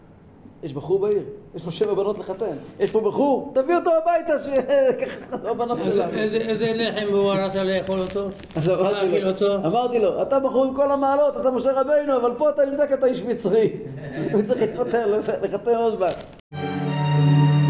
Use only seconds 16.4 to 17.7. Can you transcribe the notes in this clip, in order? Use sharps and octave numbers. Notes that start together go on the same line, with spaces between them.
F#2 D3 G5
A#5
A#5